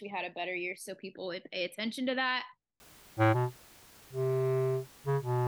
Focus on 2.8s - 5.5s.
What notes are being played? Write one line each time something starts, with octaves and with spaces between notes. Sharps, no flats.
A2
B2
C3
C#3
B2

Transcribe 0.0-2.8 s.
we had a better year so people would pay attention to that.